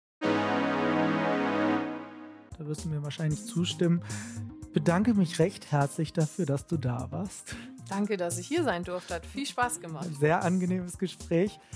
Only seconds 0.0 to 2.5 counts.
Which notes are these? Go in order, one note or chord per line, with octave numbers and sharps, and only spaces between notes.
G#2 E3 G#3 B3 C#4 D#4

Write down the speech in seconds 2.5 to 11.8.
Da wirst du mir wahrscheinlich zustimmen. Ich bedanke mich recht herzlich dafür, dass du da warst. Danke, dass ich hier sein durfte. Hat viel Spaß gemacht. Sehr angenehmes Gespräch.